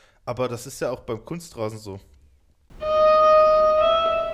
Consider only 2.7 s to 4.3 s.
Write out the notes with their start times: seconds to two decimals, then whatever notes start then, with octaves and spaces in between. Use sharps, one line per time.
2.83 D#5
3.79 E5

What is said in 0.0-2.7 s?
Aber das ist ja auch beim Kunstrasen so.